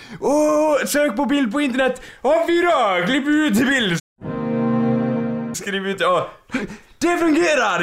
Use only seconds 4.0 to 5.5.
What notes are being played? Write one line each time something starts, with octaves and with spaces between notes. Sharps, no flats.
C3 D#3 A#3 C4